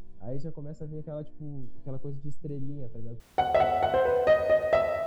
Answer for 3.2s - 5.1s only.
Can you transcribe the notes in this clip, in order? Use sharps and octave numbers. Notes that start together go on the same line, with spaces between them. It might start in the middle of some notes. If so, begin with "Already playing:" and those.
F#5
E5
F#5
F#5
C5
B4
D#5
D#5
E5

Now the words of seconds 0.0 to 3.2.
Aí já começa a vir aquela, tipo, aquela coisa de estrelinha, tá ligado?